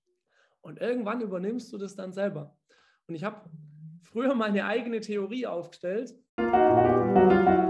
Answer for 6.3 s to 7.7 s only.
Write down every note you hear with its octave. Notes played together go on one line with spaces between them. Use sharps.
A#3 F4
D#4 F#4
A#2
F#4
B3 G4
G3
F#3 F#4
F#3 F4
E4 F#4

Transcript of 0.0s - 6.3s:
Und irgendwann übernimmst du das dann selber. Und ich habe früher meine eigene Theorie aufgestellt.